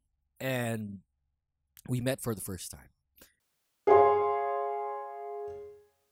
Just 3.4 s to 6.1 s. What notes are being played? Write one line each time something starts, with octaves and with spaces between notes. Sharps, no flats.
G#4 C#5 F5 C6